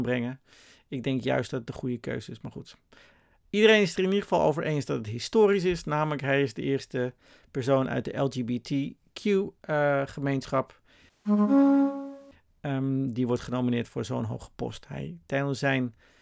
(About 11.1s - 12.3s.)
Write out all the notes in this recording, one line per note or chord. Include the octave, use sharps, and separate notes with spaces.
G#3
G#3
C#4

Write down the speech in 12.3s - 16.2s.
Um, die wordt genomineerd voor zo'n hoge post. Hij, tijdens zijn